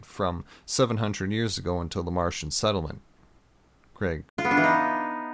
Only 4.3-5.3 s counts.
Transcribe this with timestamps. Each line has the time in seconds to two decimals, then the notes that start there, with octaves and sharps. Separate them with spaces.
4.38 F4
4.45 B3
4.51 D4
4.57 E3
4.64 D#4